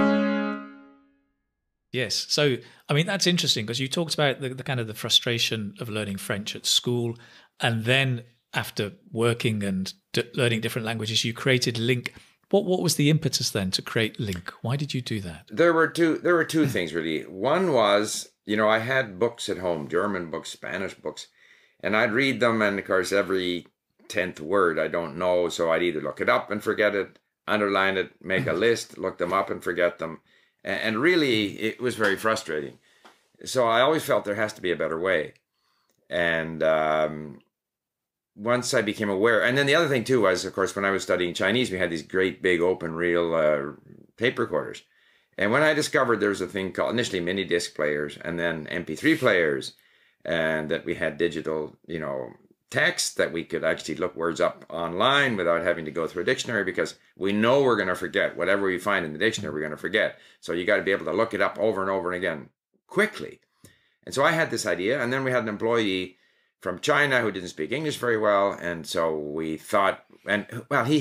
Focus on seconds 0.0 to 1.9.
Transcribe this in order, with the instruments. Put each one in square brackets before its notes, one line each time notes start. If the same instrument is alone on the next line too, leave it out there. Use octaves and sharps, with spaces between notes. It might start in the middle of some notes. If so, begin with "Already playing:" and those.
Already playing: [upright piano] G#3 C#4